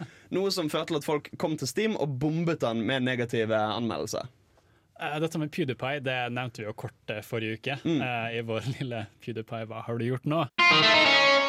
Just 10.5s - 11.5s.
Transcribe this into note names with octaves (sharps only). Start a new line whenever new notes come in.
F4
D#3
A3
D#4
C#4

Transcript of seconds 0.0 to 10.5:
Noe som førte til at folk kom til Steam og bombet den med negative anmeldelser. Dette med PewDiePie det nevnte vi jo kort forrige uke Mm. i vår lille PewDiePie Hva har du gjort nå?